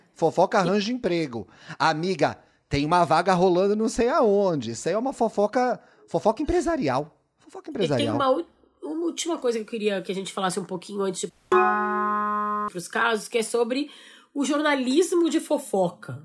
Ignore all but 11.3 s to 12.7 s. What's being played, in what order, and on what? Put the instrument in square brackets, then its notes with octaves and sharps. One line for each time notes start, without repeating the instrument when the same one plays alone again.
[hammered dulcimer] G#3 [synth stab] F#4 D#6